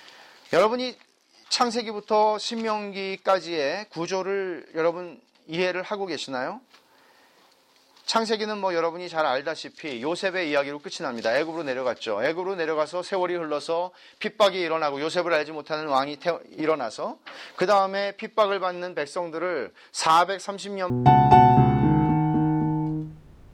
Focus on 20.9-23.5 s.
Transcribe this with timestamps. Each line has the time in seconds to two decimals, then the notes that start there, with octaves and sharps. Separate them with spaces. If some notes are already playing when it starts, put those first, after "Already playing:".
Already playing: B2
21.06 C#2 F#5 A5
21.31 B2 F#5 A5
21.57 C#2
21.83 D#3
22.09 D#3
22.34 D#3
22.61 D#3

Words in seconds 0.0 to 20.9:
여러분이 창세기부터 신명기까지의 구조를 여러분 이해를 하고 계시나요? 창세기는 뭐 여러분이 잘 알다시피 요셉의 이야기로 끝이 납니다. 애굽으로 내려갔죠. 애굽으로 내려가서 세월이 흘러서 핍박이 일어나고 요셉을 알지 못하는 왕이 태어, 일어나서 그 다음에 핍박을 받는 백성들을 430년